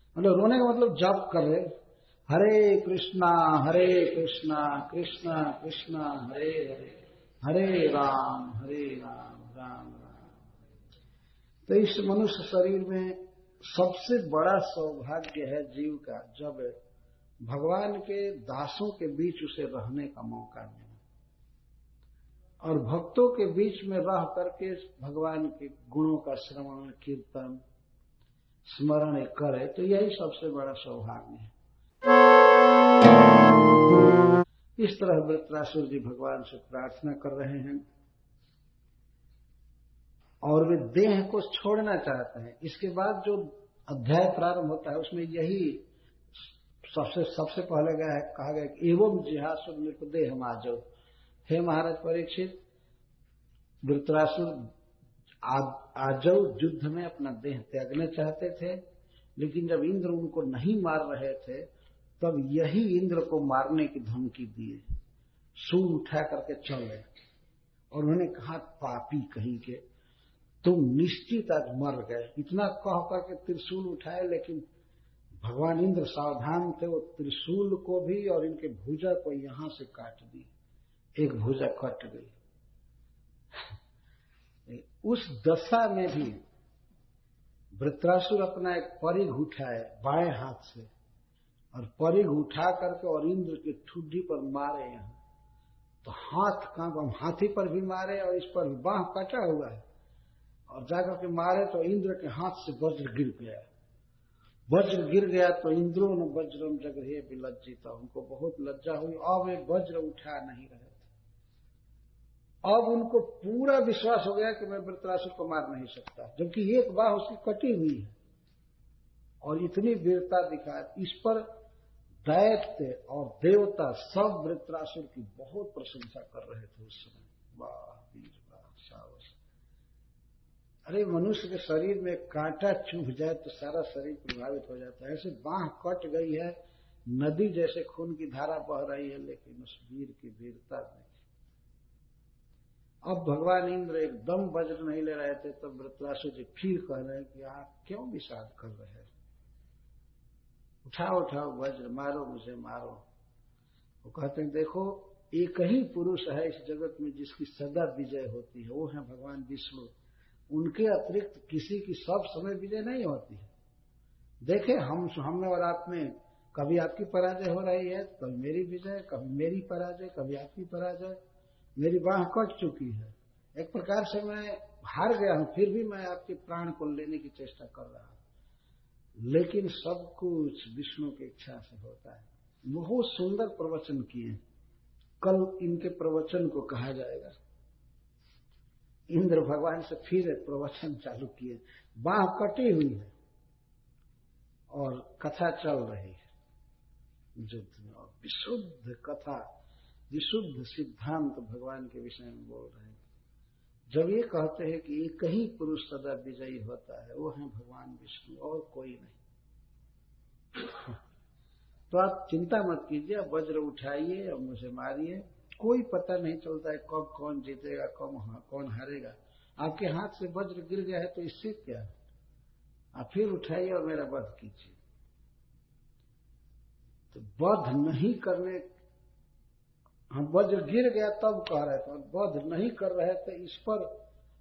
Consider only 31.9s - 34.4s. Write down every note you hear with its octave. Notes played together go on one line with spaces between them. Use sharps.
B3 A4 C5 C#5
A#2 D#3 A3 C6
B2 F3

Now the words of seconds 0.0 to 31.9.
मतलब रोने का मतलब जप कर हरे कृष्णा हरे कृष्णा कृष्णा कृष्णा, हरे हरे। हरे राम हरे राम राम राम। तो इस मनुष्य शरीर में सबसे बड़ा सौभाग्य है जीव का, जब भगवान के दासों के बीच उसे रहने का मौका मिला। और भक्तों के बीच में रह करके भगवान के गुणों का श्रवण, कीर्तन, स्मरण करे तो यही सबसे बड़ा सौभाग्य है।